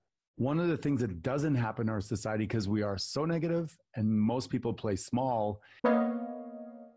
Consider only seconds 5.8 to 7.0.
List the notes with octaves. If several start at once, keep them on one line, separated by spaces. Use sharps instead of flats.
A#3 B3 C#5 D#5 F5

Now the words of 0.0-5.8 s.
one of the things that doesn't happen in our society because we are so negative and most people play small